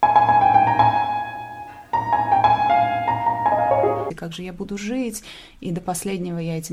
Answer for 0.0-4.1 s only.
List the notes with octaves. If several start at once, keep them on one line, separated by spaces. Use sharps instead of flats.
G#5
G#5
G#5
G5
G5
A#5
G#5
A#5
G#5
G5
G#5
F5
A#5
A#5
G#5
D#5
F5
C#5
G#4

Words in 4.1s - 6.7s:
и как же я буду жить, и до последнего я эти